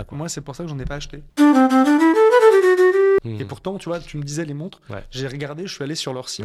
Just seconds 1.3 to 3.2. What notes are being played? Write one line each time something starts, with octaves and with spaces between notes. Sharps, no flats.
D4
C4
C4
D4
E4
A4
B4
A4
G4
F#4
F#4
G4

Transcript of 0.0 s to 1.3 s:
Quoi. Moi, c'est pour ça que j'en ai pas acheté.